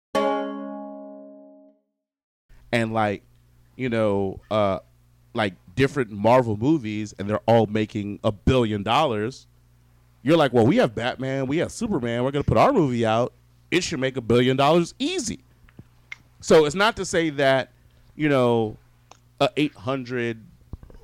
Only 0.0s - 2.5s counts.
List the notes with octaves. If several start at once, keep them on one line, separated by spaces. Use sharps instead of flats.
G#3 C#4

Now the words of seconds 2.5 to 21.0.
and like you know, uh, like different Marvel movies, and they're all making a billion dollars. You're like, well, we have Batman, we have Superman. We're gonna put our movie out. It should make a billion dollars easy. So it's not to say that you know a 800